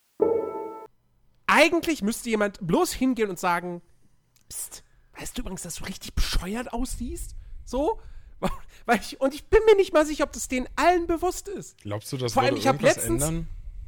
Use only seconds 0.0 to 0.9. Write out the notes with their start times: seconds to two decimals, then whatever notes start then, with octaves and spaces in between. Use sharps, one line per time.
0.20 E4 A4